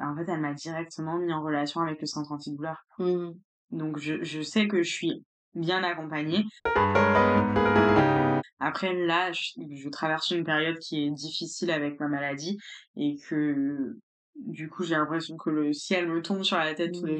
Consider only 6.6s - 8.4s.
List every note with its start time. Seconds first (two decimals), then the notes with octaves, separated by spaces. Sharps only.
6.65 A#4
6.75 G2 G#4 B4
6.95 G#3 A#4 C#5
7.15 B3 B4 D#5
7.35 G#2
7.56 A#3 G#4 B4
7.65 A#4
7.75 G#2 E4 G#4
7.89 G#4
7.96 C#3 D#4 G4
8.16 B3